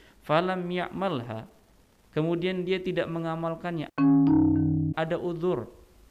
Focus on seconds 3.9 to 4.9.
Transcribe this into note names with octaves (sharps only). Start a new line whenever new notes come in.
D#3 C#4
F#2 D#4
D#3